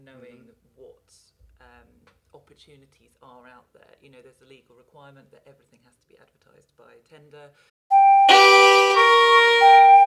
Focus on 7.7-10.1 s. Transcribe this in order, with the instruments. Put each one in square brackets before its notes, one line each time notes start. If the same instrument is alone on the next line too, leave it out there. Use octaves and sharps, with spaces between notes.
[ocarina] G5
[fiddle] G4 B4
[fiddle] A#4 [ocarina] C#6
[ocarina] G5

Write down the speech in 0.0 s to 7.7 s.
knowing mm-hmm. what um, opportunities are out there. You know, there's a legal requirement that everything has to be advertised by tender,